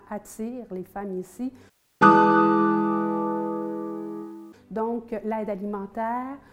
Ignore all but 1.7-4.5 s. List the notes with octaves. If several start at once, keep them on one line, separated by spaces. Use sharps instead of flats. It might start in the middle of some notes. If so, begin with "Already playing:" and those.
E3 G#3 A5 D6 D#6 F#6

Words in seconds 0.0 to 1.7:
attire les femmes ici.